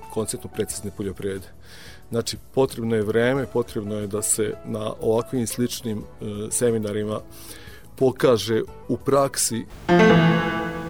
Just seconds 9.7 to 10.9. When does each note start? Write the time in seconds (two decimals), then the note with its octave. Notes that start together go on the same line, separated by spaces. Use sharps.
9.89 F3
9.99 A3
10.10 E3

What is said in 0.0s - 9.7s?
konceptno precizne poljoprivrede. Znači, potrebno je vreme, potrebno je da se na ovakvim sličnim e, seminarima pokaže u praksi